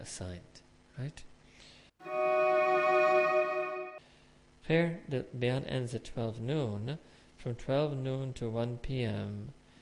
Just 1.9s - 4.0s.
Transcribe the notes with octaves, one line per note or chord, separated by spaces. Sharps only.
F#4 D#5